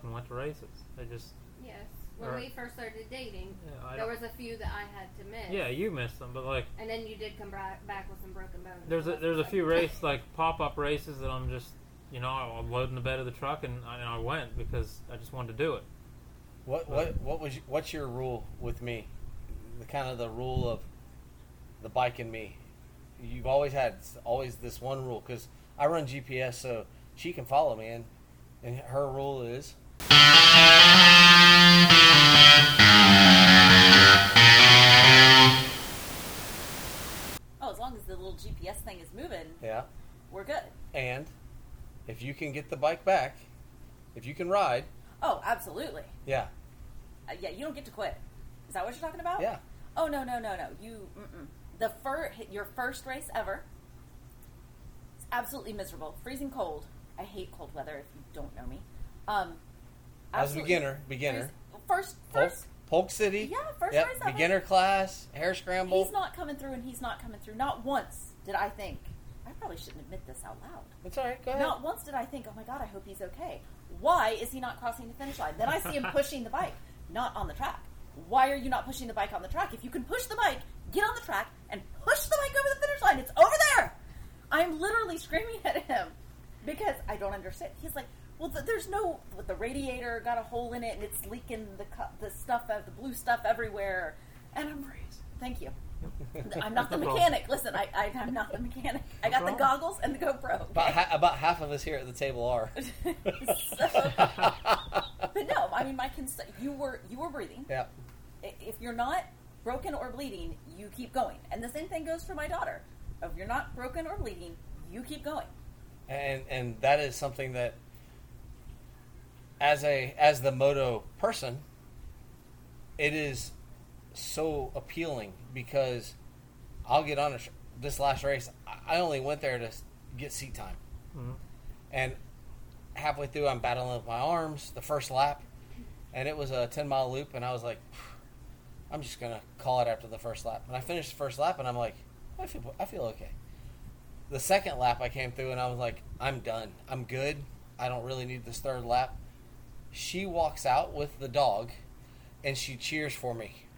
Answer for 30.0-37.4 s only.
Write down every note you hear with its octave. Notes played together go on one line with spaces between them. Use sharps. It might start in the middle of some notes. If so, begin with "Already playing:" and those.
D3
E3
E3
F3
F#3
F3
E3
D3
D3
G#2
G2
F#2
F#2
F#2
G2
A#2
B2
C3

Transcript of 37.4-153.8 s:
oh, as long as the little GPS thing is moving, yeah. we're good. And if you can get the bike back, if you can ride, Oh, absolutely. yeah, Uh, yeah, you don't get to quit. Is that what you're talking about? yeah. Oh no no no no! You mm-mm. the fir- your first race ever. It's absolutely miserable, freezing cold. I hate cold weather. If you don't know me, um, As a beginner, beginner. First, first, Polk City. Yeah, first Yep, race ever. Beginner class, hare scramble. he's not coming through, and he's not coming through. Not once did I think. I probably shouldn't admit this out loud. It's all right. Go ahead. Not once did I think, oh my god, I hope he's okay. Why is he not crossing the finish line? Then I see him pushing the bike, not on the track. Why are you not pushing the bike on the track? If you can push the bike, get on the track and push the bike over the finish line. It's over there. I'm literally screaming at him because I don't understand. He's like, well, th- there's no with the radiator got a hole in it and it's leaking the cu- the stuff out, the blue stuff everywhere. And I'm, freezing. thank you. I'm not the No problem. mechanic. Listen, I, I I'm not the mechanic. I got the goggles and the GoPro. About, ha- about half of us here at the table are. So- but no, I mean, my cons- you were you were breathing. yeah. If you're not broken or bleeding, you keep going. And the same thing goes for my daughter. If you're not broken or bleeding, you keep going. and and that is something that as a as the moto person it is so appealing because I'll get on a, this last race I only went there to get seat time Mhm. and halfway through I'm battling with my arms the first lap and it was a 10 mile loop and I was like I'm just gonna call it after the first lap and I finished the first lap and I'm like I feel I feel okay the second lap I came through and I was like, I'm done. I'm good. I don't really need this third lap. She walks out with the dog and she cheers for me.